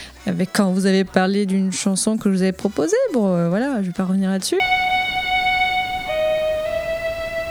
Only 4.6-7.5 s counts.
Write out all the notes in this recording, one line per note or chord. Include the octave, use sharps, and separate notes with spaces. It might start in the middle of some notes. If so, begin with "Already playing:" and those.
Already playing: F#5
F#5
D#5
E5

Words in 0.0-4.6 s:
avec quand vous avez parlé d'une chanson que je vous avais proposée. Bon, euh, voilà, je vais pas revenir là-dessus.